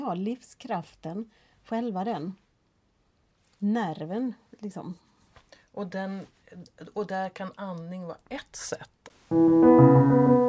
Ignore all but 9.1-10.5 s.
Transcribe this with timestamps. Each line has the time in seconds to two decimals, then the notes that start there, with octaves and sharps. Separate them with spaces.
9.31 E3
9.48 E3
9.62 B3
9.78 C#3
9.95 C#3
10.10 B3
10.26 B3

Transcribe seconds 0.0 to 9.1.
har, livskraften, själva den. Nerven, liksom. Och, den, och där kan andning vara ett sätt